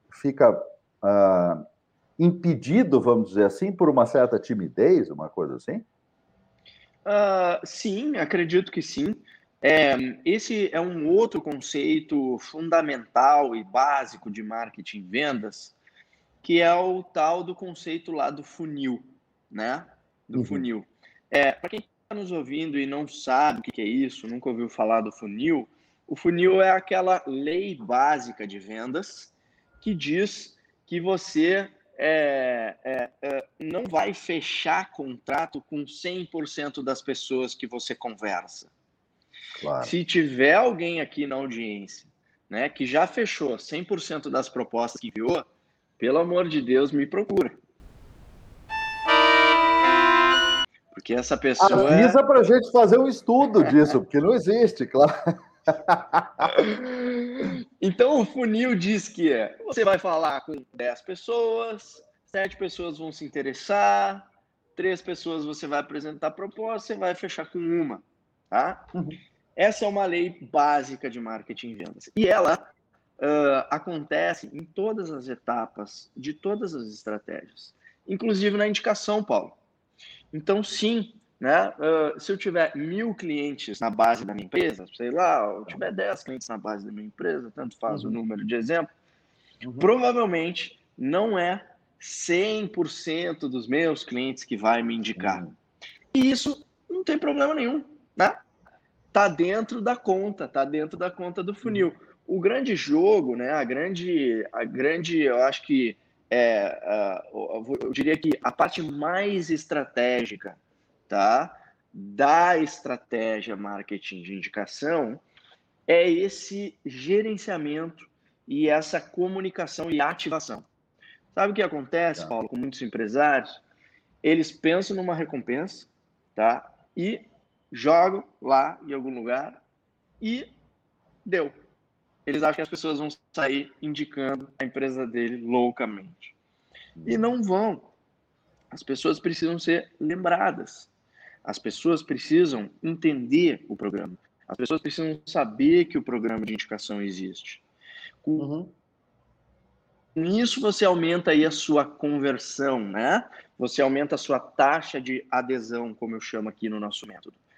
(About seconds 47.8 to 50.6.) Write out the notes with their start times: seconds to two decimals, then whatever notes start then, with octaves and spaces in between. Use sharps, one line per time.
48.70 A5
49.07 D#4 E4 A#4 D5
49.82 C4 F4
50.31 F#6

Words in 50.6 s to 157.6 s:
Porque essa pessoa. É Avisa é... para a gente fazer um estudo disso, porque não existe, claro. então o funil diz que você vai falar com 10 pessoas, 7 pessoas vão se interessar, três pessoas você vai apresentar a proposta, você vai fechar com uma, tá? Uhum. Essa é uma lei básica de marketing e vendas. E ela uh, acontece em todas as etapas de todas as estratégias, inclusive na indicação, Paulo. Então, sim, né? Uh, se eu tiver mil clientes na base da minha empresa, sei lá, eu tiver dez clientes na base da minha empresa, tanto faz uhum. o número de exemplo, uhum. provavelmente não é 100% dos meus clientes que vai me indicar. Uhum. E isso não tem problema nenhum, né? Tá dentro da conta, tá dentro da conta do funil. O grande jogo, né? A grande, a grande, eu acho que é, uh, eu diria que a parte mais estratégica, tá? Da estratégia marketing de indicação é esse gerenciamento e essa comunicação e ativação. Sabe o que acontece, tá. Paulo, com muitos empresários? Eles pensam numa recompensa, tá? E jogam lá em algum lugar e deu. Eles acham que as pessoas vão sair indicando a empresa dele loucamente. E não vão. As pessoas precisam ser lembradas. As pessoas precisam entender o programa. As pessoas precisam saber que o programa de indicação existe. Uhum nisso você aumenta aí a sua conversão, né? Você aumenta a sua taxa de adesão, como eu chamo aqui no nosso método,